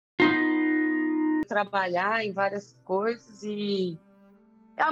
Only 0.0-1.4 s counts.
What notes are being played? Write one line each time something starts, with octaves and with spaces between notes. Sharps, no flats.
B3 D#4 F4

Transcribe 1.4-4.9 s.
trabalhar em várias coisas e ao